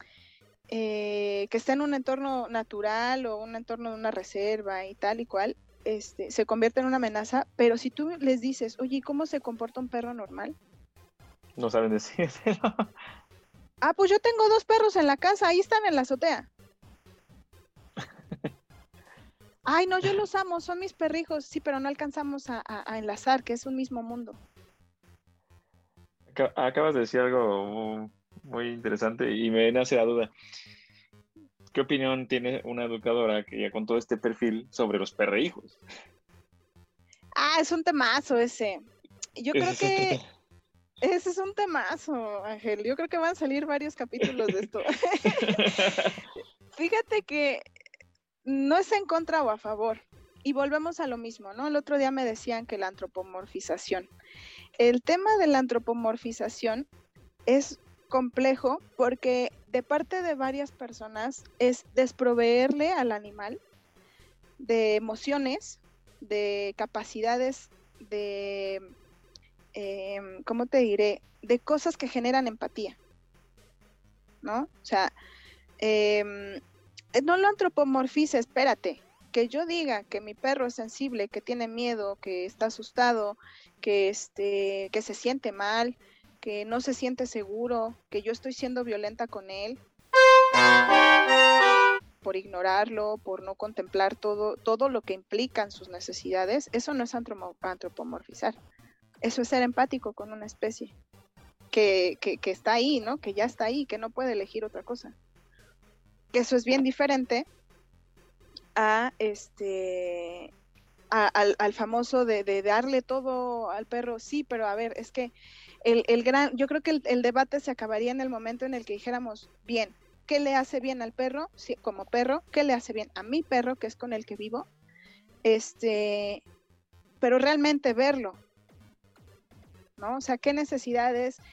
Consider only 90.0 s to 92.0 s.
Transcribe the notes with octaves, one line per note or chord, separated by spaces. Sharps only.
C5
B2 B3 C5
D#4 G4 C5 C#5 G5 G#5
C4 A#5
G4 B4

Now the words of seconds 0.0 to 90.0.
eh, que está en un entorno natural o un entorno de una reserva y tal y cual, este, se convierte en una amenaza, pero si tú les dices, oye, ¿cómo se comporta un perro normal? No saben decir. ah, pues yo tengo dos perros en la casa, ahí están en la azotea. Ay, no, yo los amo, son mis perrijos, sí, pero no alcanzamos a, enlazar, que es un mismo mundo. Acabas de decir algo muy interesante y me nace la duda. ¿Qué opinión tiene una educadora que ya con todo este perfil sobre los perrijos? Ah, es un temazo ese. Yo creo que ese es un temazo, Ángel. Yo creo que van a salir varios capítulos de esto. Fíjate que no es en contra o a favor. Y volvemos a lo mismo, ¿no? El otro día me decían que la antropomorfización. El tema de la antropomorfización es complejo porque de parte de varias personas es desproveerle al animal de emociones, de capacidades, de, em, ¿cómo te diré? De cosas que generan empatía, ¿no? O sea, eh, no lo antropomorfice, espérate. Que yo diga que mi perro es sensible, que tiene miedo, que está asustado, que, este, que se siente mal, que no se siente seguro, que yo estoy siendo violenta con él